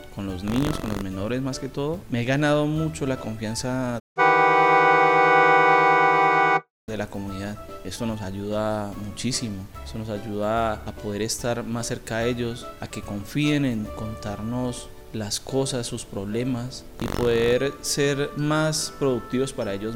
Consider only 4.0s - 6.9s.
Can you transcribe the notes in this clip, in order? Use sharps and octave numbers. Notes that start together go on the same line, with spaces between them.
D#3 E3 G4 B4 F#5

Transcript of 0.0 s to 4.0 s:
con los niños, con los menores más que todo, me he ganado mucho la confianza